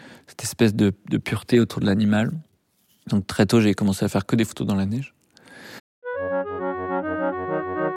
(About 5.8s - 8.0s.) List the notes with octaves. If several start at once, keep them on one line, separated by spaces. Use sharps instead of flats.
B4
F#2 C#5
F#3 C#4
F#2 G#4
F#3 C#4 F#4
F#2
F#3 C#4
F#2 D#4
F#3 C#4
F#2 F#4
D#3 F#3 D#4
F#2
D#3 F#3 D#4